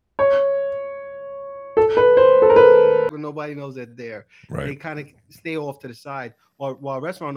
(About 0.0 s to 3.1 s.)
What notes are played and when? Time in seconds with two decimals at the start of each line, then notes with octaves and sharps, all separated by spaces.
0.19 C#5
1.77 A4
1.97 B4
2.17 C5
2.42 A4
2.50 A#4
2.56 B4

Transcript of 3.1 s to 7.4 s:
where nobody knows they're there. They kind of stay off to the side. Or while restaurant